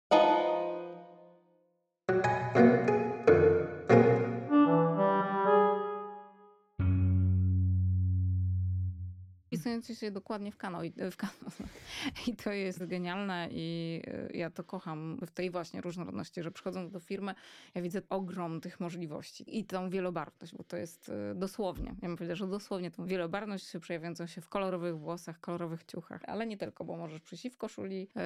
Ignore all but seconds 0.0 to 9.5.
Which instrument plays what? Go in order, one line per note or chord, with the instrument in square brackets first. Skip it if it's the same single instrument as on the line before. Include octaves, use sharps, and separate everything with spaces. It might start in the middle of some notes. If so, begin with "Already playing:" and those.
[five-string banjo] F3 D#4 B4 F#5
[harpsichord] F#3
D#5 G#5 B5
C3 F#3 A#3 B3
G#4
F2 D3 D#3
F#3 A#3 C4 G#4 A#4
[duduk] D4
E3
G3
G3
G#4
[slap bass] F#2 C#4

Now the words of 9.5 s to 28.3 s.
wpisująca się dokładnie w kanon. I, w kanon. I to jest genialne i y, ja to kocham w tej właśnie różnorodności sytuację, że przychodząc do firmy, ja widzę ogrom tych możliwości i tą wielobarwność, bo to jest y, dosłownie, ja bym powiedziała, że dosłownie tą wielobarwność przejawiającą się w kolorowych włosach, kolorowych ciuchach, ale nie tylko, bo możesz przyjść i w koszuli,